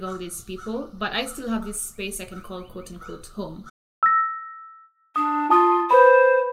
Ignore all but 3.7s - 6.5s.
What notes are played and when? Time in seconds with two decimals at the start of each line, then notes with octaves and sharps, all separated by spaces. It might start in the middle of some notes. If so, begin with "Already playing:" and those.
4.03 E6 A#6
5.16 D4 D#6
5.50 F4 A5 D#6
5.91 B4 C5 B5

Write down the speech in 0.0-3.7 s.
all these people but i still have this space i can call quote unquote home